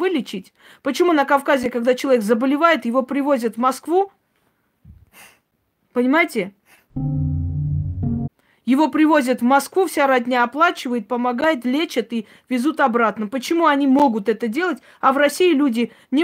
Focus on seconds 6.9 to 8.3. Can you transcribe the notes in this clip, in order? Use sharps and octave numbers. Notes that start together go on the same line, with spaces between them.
D3 C4
F2
F2
D3
F#2
F#2
C#3 A#3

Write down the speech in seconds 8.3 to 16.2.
Его привозят в Москву, вся родня оплачивает, помогает, лечат и везут обратно. Почему они могут это делать, а в России люди не